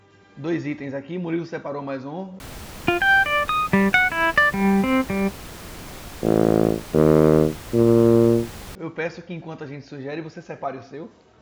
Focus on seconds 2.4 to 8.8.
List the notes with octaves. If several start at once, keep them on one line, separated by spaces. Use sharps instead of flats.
F4
G5
D5
D#6
G3
F#5
E4
D5
G3
C4
G3
A1
D#2
A#2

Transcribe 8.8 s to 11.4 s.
Eu peço que enquanto a gente sugere, você separe o seu,